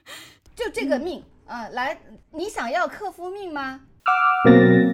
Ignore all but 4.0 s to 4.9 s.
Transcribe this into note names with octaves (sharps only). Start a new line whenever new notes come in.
F#5 D6 E6 F6
B2 F#3 A#3 C4 A6 A#6